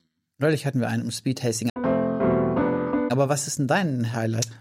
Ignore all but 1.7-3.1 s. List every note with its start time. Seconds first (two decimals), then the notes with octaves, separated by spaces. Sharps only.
1.76 B3
1.84 F1 A3 C4
2.20 E2 B2 G3 A3 C4
2.56 F1 B3 D4
2.93 B3 D4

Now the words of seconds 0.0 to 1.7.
Neulich hatten wir einen im Speed Tasting.